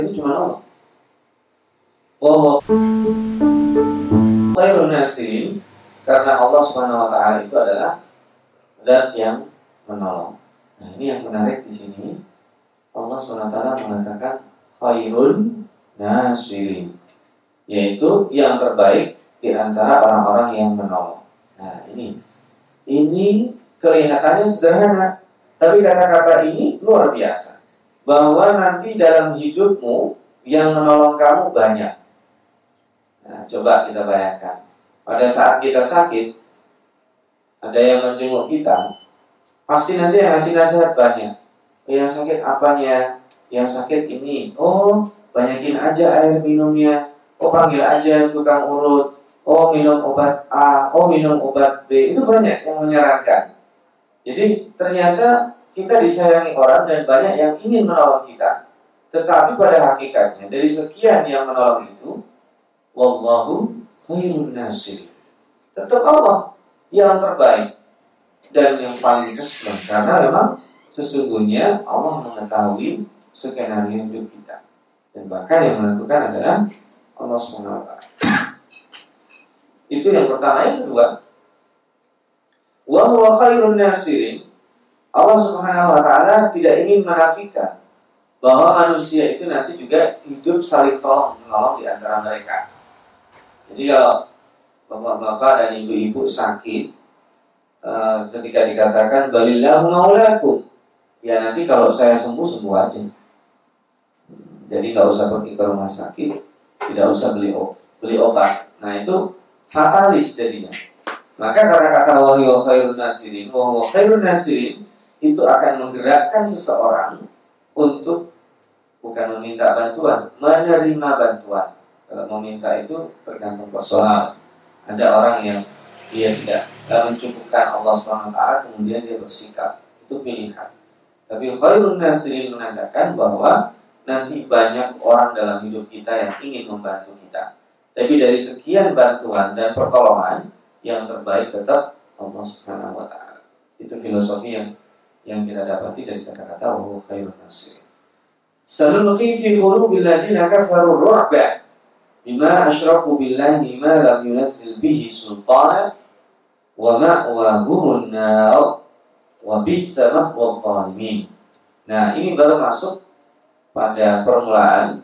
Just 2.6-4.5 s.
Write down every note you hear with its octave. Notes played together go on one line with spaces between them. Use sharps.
A3
A3
D4
A4
A2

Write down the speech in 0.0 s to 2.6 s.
itu cuma Allah. Wa